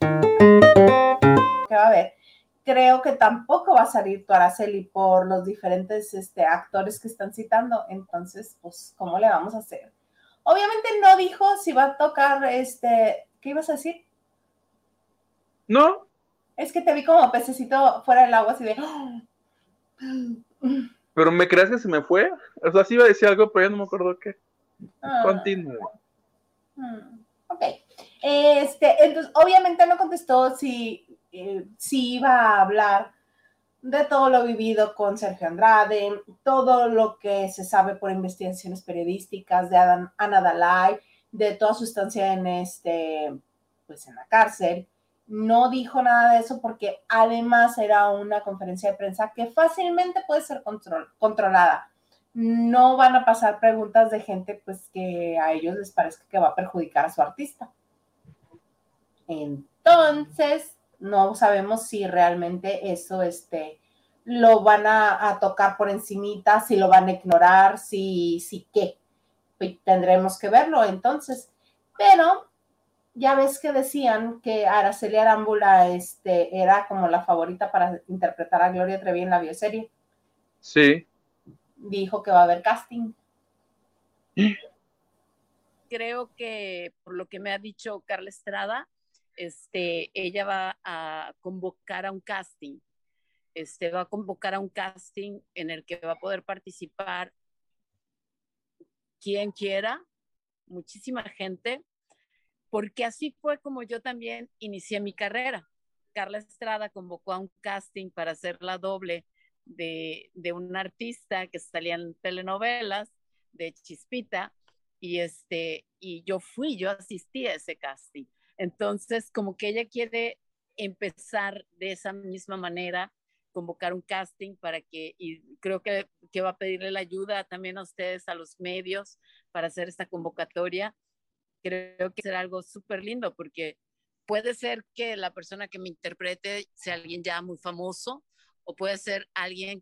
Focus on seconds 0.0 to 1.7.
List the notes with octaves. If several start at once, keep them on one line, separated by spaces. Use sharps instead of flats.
D#3
A4
G#3
D#5
G3
C4
C#3
C5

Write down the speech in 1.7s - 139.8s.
que va a haber, creo que tampoco va a salir tu Araceli por los diferentes este, actores que están citando. Entonces, pues, ¿cómo le vamos a hacer? Obviamente no dijo si va a tocar este. ¿Qué ibas a decir? No. Es que te vi como pececito fuera del agua así de. Pero me crees que se me fue. O sea, sí iba a decir algo, pero ya no me acuerdo qué. Ah. Continúe. Hmm, ok. Este, entonces, obviamente no contestó si eh, si iba a hablar de todo lo vivido con Sergio Andrade, todo lo que se sabe por investigaciones periodísticas de Ana Dalai, de toda su estancia en este, pues en la cárcel. No dijo nada de eso porque además era una conferencia de prensa que fácilmente puede ser controlada. No van a pasar preguntas de gente pues que a ellos les parezca que va a perjudicar a su artista. Entonces, no sabemos si realmente eso este, lo van a, tocar por encimita, si lo van a ignorar, si, si qué. Pues, tendremos que verlo entonces. Pero ya ves que decían que Araceli Arámbula este, era como la favorita para interpretar a Gloria Trevi en la bioserie. Sí. Dijo que va a haber casting. Creo que por lo que me ha dicho Carla Estrada, este, ella va a convocar a un casting, este, va a convocar a un casting en el que va a poder participar quien quiera, muchísima gente, porque así fue como yo también inicié mi carrera. Carla Estrada convocó a un casting para hacer la doble de, de un artista que salía en telenovelas de Chispita y este y yo fui, yo asistí a ese casting. Entonces, como que ella quiere empezar de esa misma manera, convocar un casting para que, y creo que, que va a pedirle la ayuda también a ustedes, a los medios, para hacer esta convocatoria. Creo que será algo súper lindo porque puede ser que la persona que me interprete sea alguien ya muy famoso o puede ser alguien